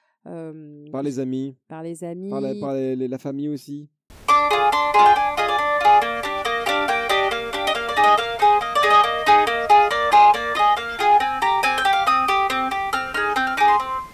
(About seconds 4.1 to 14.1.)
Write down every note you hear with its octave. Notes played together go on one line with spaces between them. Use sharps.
D4 D6
F4 G#4
D4 C6
F4 G#4 C6
G5
D4 G#5
F4 G#4 D#5
D5
D4
F4 G#4
A#3
D4 G4
A#3 D#5
D4 G4 F5
A#3 G5
D4 G4 D#5
A#3 F5
D4 G4
D#5
A#3 F5
D5
D#4 G#4
D#5
A#3 F5
D#4 G#4 C5
A#3 D#5
D5
D#4 G#4
D#5
A#3
D#4 G#4
A#3
F4 G#4
A#3 D5
F4 G#4 C5
A#3 D5
F4 G#4 D#5
A#3 F5
F4 G#4 G5
C4 G#5
G4 A#5
C4 G#5
G5
G4
F5
C4 D#6
G4
C4
G4
C4 F6
D#4 G#4 F6
C4 G6
F6
D#4 G#4 D6
C6
C4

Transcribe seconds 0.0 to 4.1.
euh, Par les amis, par les amis, par, la, par les- les- la famille aussi.